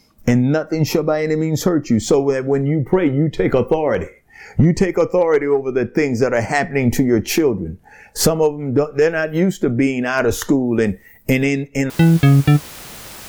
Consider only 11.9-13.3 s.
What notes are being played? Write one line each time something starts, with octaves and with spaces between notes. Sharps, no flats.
E3
C#3
D3